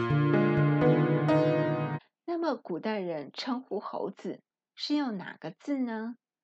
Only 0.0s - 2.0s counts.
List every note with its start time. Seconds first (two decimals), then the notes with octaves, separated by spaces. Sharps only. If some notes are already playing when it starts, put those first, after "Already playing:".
Already playing: A#2
0.10 D3
0.33 G#3
0.57 D3
0.81 D#3 B3
1.28 D#4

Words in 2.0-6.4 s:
那么古代人称呼猴子是用哪个字呢？